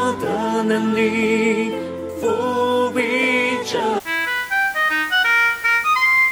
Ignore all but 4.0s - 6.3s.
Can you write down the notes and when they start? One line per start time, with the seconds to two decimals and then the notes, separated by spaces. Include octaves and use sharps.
4.06 E4
4.26 B4
4.51 G5
4.75 D#5
4.90 D#4
5.11 F#5
5.24 A#4
5.64 A#4
5.84 D#6
5.95 C6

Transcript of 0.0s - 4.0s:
的能力覆庇这